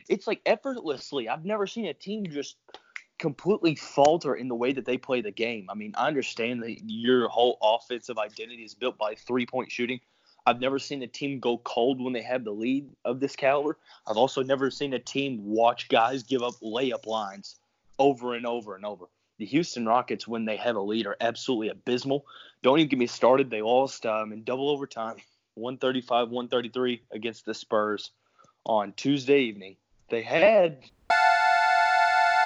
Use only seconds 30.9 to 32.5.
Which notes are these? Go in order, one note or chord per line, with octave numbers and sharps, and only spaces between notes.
F5 F#5 A5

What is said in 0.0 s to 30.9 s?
It's like effortlessly. I've never seen a team just completely falter in the way that they play the game. I mean, I understand that your whole offensive identity is built by three point shooting. I've never seen a team go cold when they have the lead of this caliber. I've also never seen a team watch guys give up layup lines over and over and over. The Houston Rockets, when they have a lead, are absolutely abysmal. Don't even get me started. They lost um, in double overtime, 135 133 against the Spurs on Tuesday evening. They had